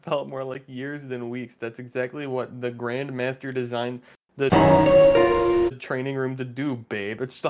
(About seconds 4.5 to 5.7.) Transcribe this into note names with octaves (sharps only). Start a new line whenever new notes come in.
F#2 D#3 C#4 E4 A#5
C#5
F4 A#4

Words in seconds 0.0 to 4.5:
felt more like years than weeks. That's exactly what the Grand Master designed the